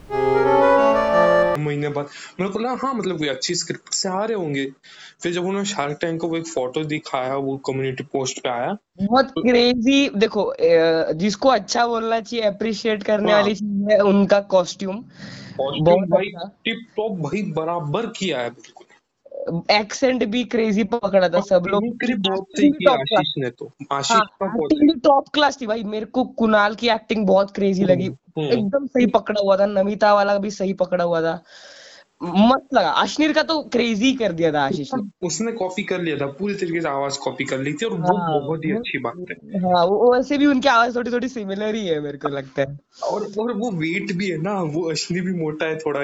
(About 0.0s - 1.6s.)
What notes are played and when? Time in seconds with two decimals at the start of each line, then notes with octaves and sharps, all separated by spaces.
0.10 C3 G#4
0.34 A#4
0.44 C#4 A4
0.61 B4
0.77 A3 C#5
0.94 D5
1.11 F3 D5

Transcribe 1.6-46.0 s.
महीने बाद। मेरे को लगा हाँ मतलब कोई अच्छी स्क्रिप्ट से आ रहे होंगे। फिर जब उन्होंने शार्क टैंक को वो एक फ़ोटो दिखाया वो कम्युनिटी पोस्ट पे आया बहुत क्रेजी तो, देखो जिसको अच्छा बोलना चाहिए अप्रिशिएट करने हाँ, वाली चीज़ है उनका कॉस्ट्यूम बहुत भाई टिप टॉप भाई बराबर किया है बिल्कुल। एक्सेंट भी क्रेजी पकड़ा था सब लोग। आशीष ने तो। आशीष हाँ, टॉप क्लास थी भाई। मेरे को कुणाल की एक्टिंग बहुत क्रेजी हम्म, लगी। हम्म। एकदम सही पकड़ा हुआ था। नमिता वाला भी सही पकड़ा हुआ था। मत लगा। अश्नीर का तो क्रेजी कर दिया था आशीष ने। उसने कॉपी कर लिया था। पूरी तरीके से आवाज़ कॉपी कर ली थी और हाँ, वो बहुत ही अच्छी बात है। हाँ वो वैसे भी उनकी आवाज़ थोड़ी थोड़ी सिमिलर ही है मेरे को लगता है। और और वो वेट भी है ना। वो अश्नी भी मोटा है थोड़ा